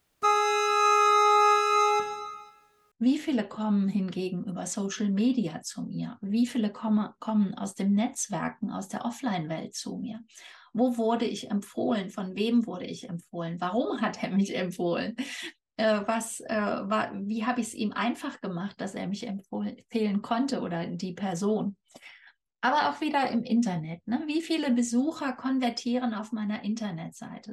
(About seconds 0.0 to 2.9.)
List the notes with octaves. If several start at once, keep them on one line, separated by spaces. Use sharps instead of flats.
G#4 D#6 E6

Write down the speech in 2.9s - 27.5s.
Wie viele kommen hingegen über Social Media zu mir? Wie viele kommen, kommen aus dem Netzwerken, aus der Offline-Welt zu mir? Wo wurde ich empfohlen? Von wem wurde ich empfohlen? Warum hat er mich empfohlen? Äh, was, äh, war, wie habe ich es ihm einfach gemacht, dass er mich empfehlen konnte oder die Person? aber auch wieder im Internet. Ne? Wie viele Besucher konvertieren auf meiner Internetseite?